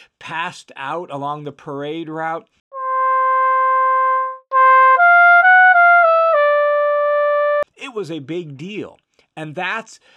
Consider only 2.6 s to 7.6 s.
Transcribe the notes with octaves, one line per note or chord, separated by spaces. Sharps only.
C5
C5
F5
F#5
F5
E5
D5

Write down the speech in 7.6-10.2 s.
It was a big deal. And that's